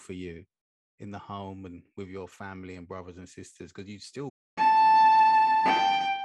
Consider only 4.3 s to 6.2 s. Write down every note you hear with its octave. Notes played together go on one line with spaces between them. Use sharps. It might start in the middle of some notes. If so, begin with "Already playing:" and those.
A5
G5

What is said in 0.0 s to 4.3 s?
for you in the home and with your family and brothers and sisters? Because you still